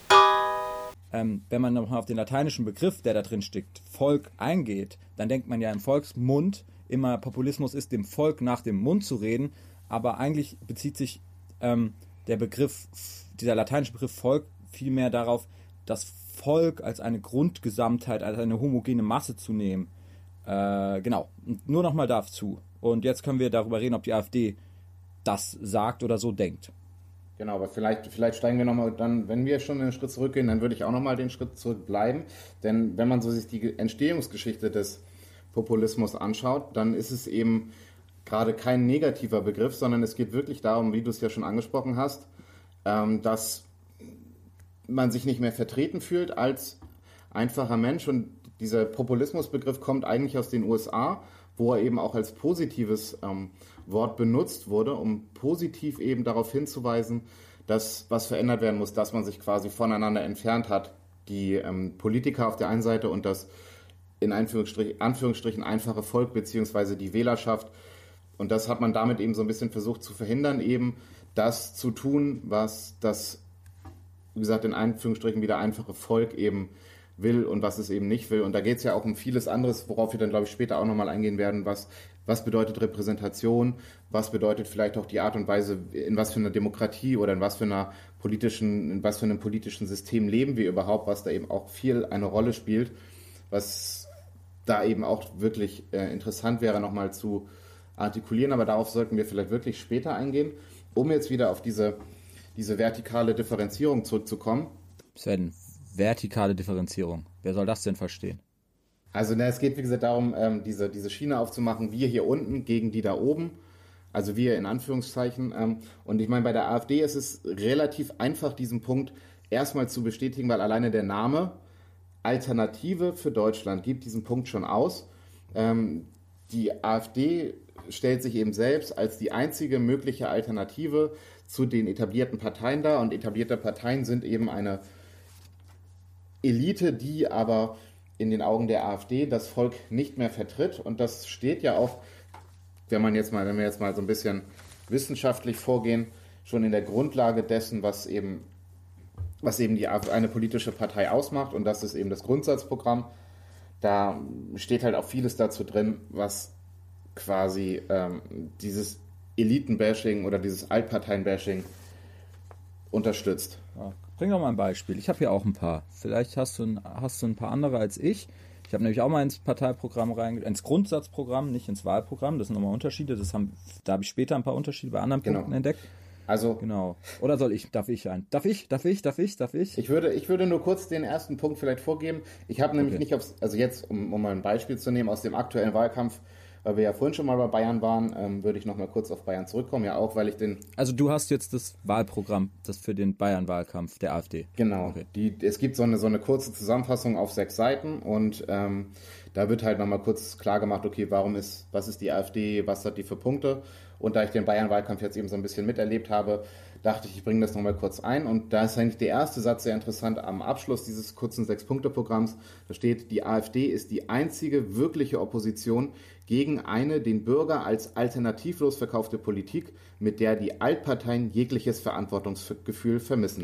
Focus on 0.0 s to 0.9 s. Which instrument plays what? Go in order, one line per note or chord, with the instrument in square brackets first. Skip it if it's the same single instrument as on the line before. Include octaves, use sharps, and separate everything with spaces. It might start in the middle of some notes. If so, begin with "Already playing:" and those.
[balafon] G4 D6 [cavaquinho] B4 D#5 G#5